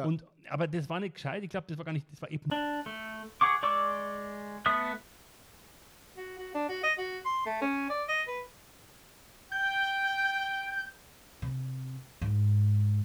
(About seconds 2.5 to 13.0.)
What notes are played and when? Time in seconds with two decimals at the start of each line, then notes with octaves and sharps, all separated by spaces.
2.51 D4
2.86 A3
3.41 G#4 F#5 C#6 D6
3.63 G#3 D5 C#6 D6 E6
4.66 A3 B3 E5 D#6 F#6
6.16 F#4
6.38 F#4
6.54 D4
6.69 F#4
6.83 D#5
6.98 F#4
7.25 C6
7.46 A3
7.61 C#4
7.89 D5
8.08 D#5
8.27 B4
9.52 G5 G6
11.42 C3
12.22 G#2